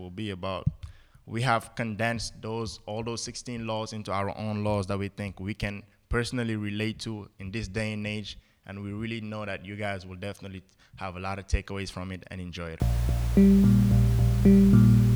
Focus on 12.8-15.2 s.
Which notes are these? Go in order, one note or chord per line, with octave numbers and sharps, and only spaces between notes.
A#1
A#1
G3
A#2
A#1
A#1
G3
A#2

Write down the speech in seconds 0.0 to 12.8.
will be about, we have condensed those all those 16 laws into our own laws that we think we can personally relate to in this day and age. And we really know that you guys will definitely have a lot of takeaways from it and enjoy it.